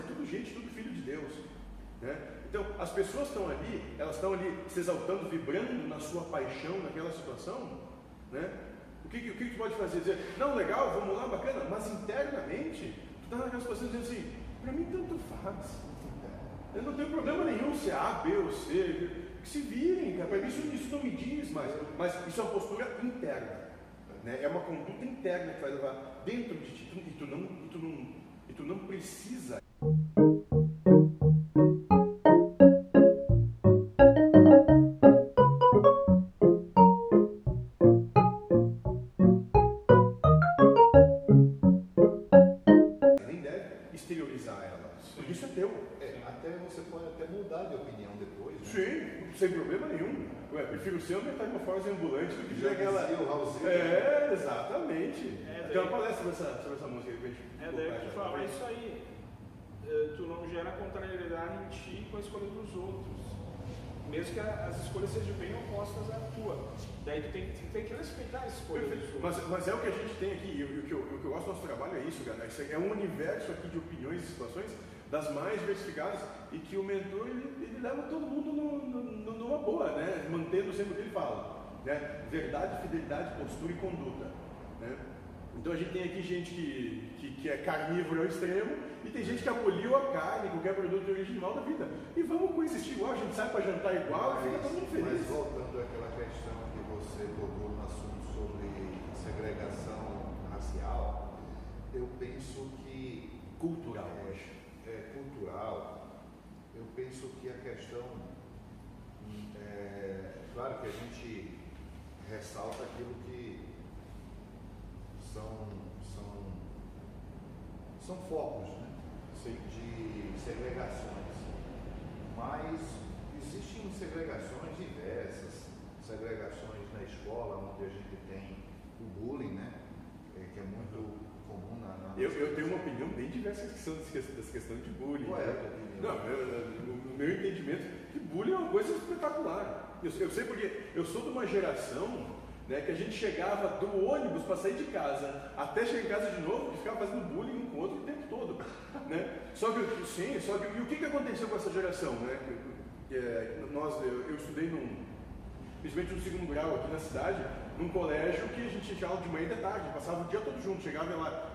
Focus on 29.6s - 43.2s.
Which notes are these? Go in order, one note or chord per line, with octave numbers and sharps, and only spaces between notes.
D#2
D#3 G#3
D#2
D#3 F#3
D#2
D#3 F#3
F#2 G#4
F3 G#3 D#4
F#2 C#4
F3 G#3 C#4
A#1
G#2 F#3
A#1 C#4
D#4
G#2 F#3 D#4
D#4
C#4
C#2 D#4
B2 G#3 C#4
C#2 B4
B4
B2 G#3
C#5
F#2
F3 G#3
F#2 A#4
F3 G#3
B1
A#2 F3
B1 G#4
A#2 F3
B1
A#2 F#3
B1 G#4
A#2 F#3 B4
D#2 D#5
F5
C#3 G#3 C#5
A#4
D#2 C#4
C#3 G#3
F#2
F3 G#3
F#2 C#4
F3 G#3 D#4
C#4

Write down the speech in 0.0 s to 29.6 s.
é tudo gente, tudo filho de Deus. Né? Então, as pessoas estão ali, elas estão ali se exaltando, vibrando na sua paixão, naquela situação. Né? O, que, o que tu pode fazer? Dizer, não, legal, vamos lá, bacana, mas internamente, tu está naquela situação dizendo assim, para mim tanto faz. Eu não tenho problema nenhum se é A, B ou C. Que se virem, cara. Para mim isso, isso não me diz mais. Mas isso é uma postura interna. Né? É uma conduta interna que vai levar dentro de ti. E tu não, e tu não, E tu não precisa